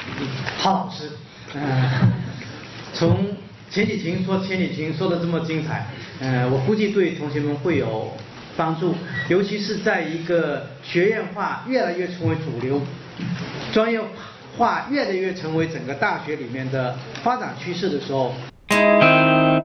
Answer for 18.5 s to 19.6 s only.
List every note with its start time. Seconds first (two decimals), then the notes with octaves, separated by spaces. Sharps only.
18.71 G#3 D#4 E4 E5
19.01 D#3 C4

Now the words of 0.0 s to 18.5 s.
好老师。嗯，从前几情说前几情说的这么精彩，嗯，我估计对同学们会有帮助，尤其是在一个学院化越来越成为主流，专业化越来越成为整个大学里面的发展趋势的时候，